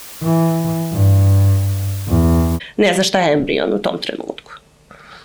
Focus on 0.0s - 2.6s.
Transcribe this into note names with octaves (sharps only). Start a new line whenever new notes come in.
E3
G2
E2